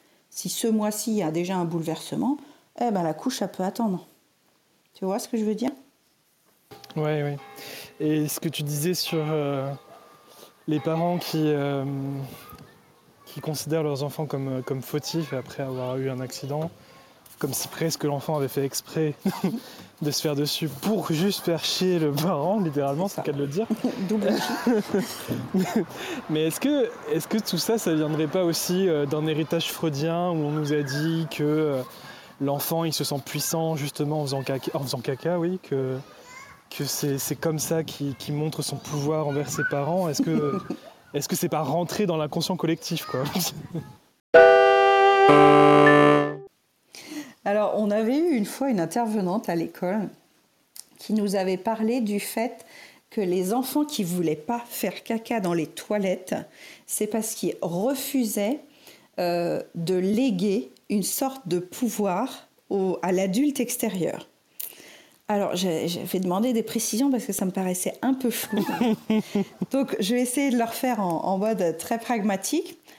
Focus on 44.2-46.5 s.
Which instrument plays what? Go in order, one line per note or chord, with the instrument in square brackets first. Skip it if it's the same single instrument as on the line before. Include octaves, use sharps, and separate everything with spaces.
[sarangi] G4 [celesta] B4 E5 F#6
[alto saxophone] D3
[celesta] A6